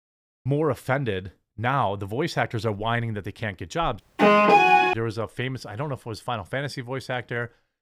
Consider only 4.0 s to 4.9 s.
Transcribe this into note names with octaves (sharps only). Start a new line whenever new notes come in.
G#3
F#4 G#5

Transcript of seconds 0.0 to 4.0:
more offended now. The voice actors are whining that they can't get jobs.